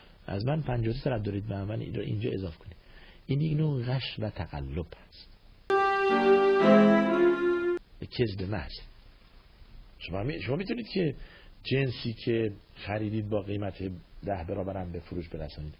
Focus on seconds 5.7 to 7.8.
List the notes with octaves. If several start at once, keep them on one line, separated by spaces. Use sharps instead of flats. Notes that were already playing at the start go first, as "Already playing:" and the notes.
Already playing: G4
F#3 A#3 D4
E3 G#3 C4 E4
C#4 F4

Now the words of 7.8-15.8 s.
کذب محض. شما, شما می‌تونید که جنسی که خریدید با قیمت ده برابرم به فروش برسانید.